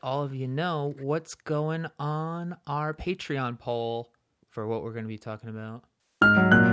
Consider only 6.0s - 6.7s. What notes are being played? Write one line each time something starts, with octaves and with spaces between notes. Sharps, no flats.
G#2 F6
F#3
A#2 F#6